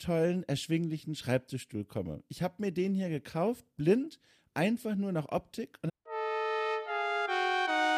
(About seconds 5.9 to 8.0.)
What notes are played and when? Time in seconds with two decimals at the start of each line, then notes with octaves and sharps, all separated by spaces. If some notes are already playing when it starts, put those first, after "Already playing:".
6.08 A4 D#5
6.88 G#4 F5
7.28 F#4 G5
7.68 D#4 F#5